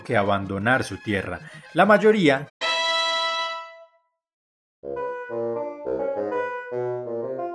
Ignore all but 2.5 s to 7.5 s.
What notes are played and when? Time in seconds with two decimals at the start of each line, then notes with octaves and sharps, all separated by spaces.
2.61 E5 B5
4.83 C#2
4.96 B4
5.30 A#2
5.55 D4
5.85 C2
5.99 C#4
6.16 G#2
6.31 B4
6.71 B2
7.05 A#2
7.23 C3
7.38 F4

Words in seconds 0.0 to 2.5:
que abandonar su tierra. La mayoría